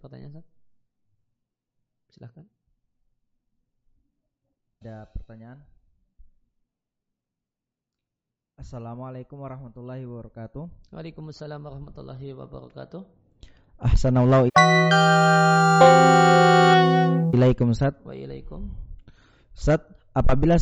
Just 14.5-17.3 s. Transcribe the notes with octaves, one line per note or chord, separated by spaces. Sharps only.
E3 F#4 D#5 B6
G4 F6 G6
C4 F#4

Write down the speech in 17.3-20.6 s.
ilaikum Ustaz. Wa ilaikum. Ustaz, apabila